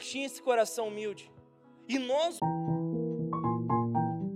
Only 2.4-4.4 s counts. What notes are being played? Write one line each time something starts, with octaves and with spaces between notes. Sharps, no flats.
E3 G5 A#5
E3
A#3
E3
C#6
A#2 G#5 C6
A#2 G#5 C6
E3 G5 A#5
G3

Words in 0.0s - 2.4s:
tinha esse coração humilde. E nós